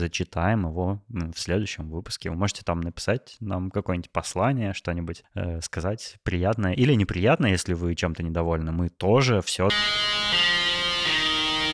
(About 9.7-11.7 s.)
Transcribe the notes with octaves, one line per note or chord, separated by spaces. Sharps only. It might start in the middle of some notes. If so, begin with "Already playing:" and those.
Already playing: G#3
F3
D#3